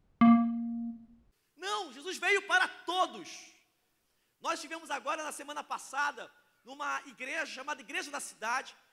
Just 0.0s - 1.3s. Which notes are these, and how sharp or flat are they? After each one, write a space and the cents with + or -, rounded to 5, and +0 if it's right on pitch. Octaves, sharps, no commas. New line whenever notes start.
A#3 +0